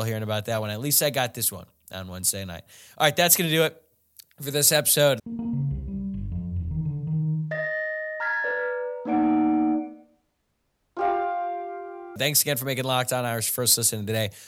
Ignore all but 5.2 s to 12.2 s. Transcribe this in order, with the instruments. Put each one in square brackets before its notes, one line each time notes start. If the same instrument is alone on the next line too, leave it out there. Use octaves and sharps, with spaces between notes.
[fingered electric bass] A#3
A#3
C#3
C2
G3
G1
F2
E1
D#3
D3
D#3
[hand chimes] D#5 A6 A#6
A#5 F6 G#6 A6 B6
B4 D5 A#5
A#3 B3 D#4 D5 F#5 D7
[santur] F4 G4 F5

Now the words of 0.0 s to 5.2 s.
hearing about that one. At least I got this one on Wednesday night. All right, that's going to do it for this episode.